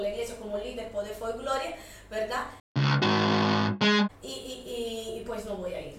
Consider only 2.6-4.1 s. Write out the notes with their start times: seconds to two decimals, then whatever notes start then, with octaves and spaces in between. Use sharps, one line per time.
2.76 C#2
3.02 G#2 F#4
3.81 G#3